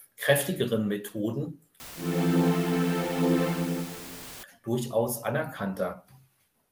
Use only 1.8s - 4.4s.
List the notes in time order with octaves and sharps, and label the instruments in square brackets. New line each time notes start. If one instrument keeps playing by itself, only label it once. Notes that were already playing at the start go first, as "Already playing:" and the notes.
[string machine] E3 F3 C4 A4